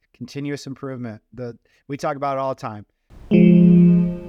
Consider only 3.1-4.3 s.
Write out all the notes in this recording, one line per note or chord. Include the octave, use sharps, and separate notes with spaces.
F3 G#3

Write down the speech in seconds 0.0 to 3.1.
Continuous improvement. The we talk about it all the time